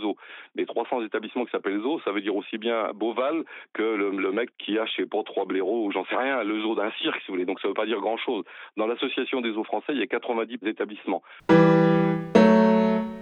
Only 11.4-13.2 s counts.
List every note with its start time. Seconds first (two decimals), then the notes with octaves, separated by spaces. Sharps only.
11.49 E3 G3
12.35 F#3 A3